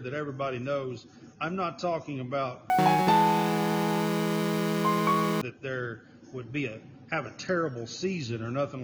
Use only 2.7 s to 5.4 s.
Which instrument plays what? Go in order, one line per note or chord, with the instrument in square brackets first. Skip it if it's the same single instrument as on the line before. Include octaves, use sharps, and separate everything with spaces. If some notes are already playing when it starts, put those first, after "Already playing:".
Already playing: [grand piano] F#5
[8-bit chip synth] D#3 F#3
[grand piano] G#5
[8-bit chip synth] F#3
[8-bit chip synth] E3 G#3 [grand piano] A5
[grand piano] C6
C#6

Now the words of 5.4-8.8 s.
that there would be a have a terrible season or nothing